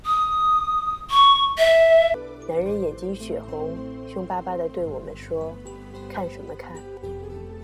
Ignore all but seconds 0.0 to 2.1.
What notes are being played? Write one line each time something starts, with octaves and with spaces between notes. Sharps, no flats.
D#6
C#6
E5